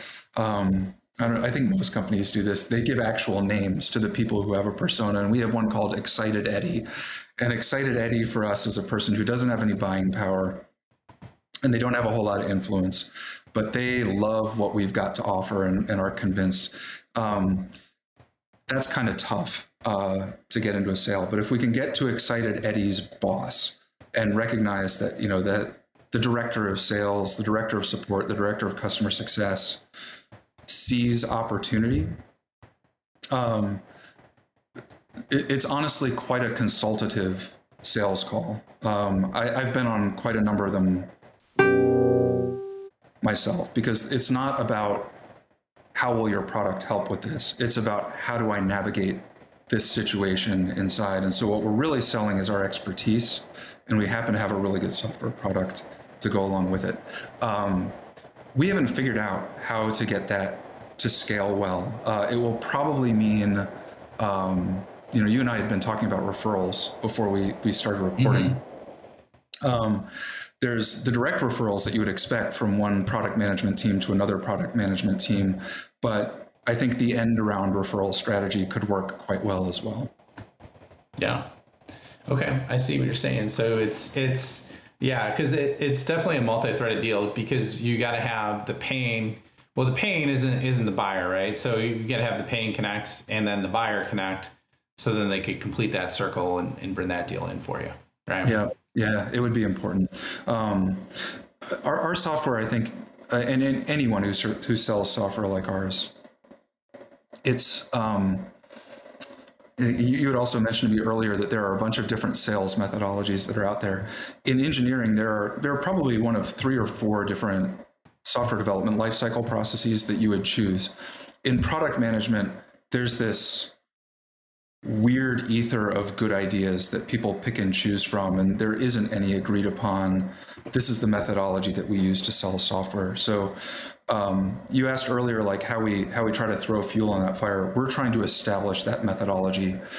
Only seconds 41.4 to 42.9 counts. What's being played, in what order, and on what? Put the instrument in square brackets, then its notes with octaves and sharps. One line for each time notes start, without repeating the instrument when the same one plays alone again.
[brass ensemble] F#2 B2 [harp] G4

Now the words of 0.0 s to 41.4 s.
um, I, I, think most companies do this. They give actual names to the people who have a persona, and we have one called Excited Eddie. And Excited Eddie for us is a person who doesn't have any buying power, and they don't have a whole lot of influence, but they love what we've got to offer and, and are convinced. Um, that's kind of tough uh, to get into a sale. But if we can get to excited Eddie's boss and recognize that you know that the director of sales, the director of support, the director of customer success sees opportunity. Um, it, it's honestly quite a consultative sales call. Um, I, have been on quite a number of them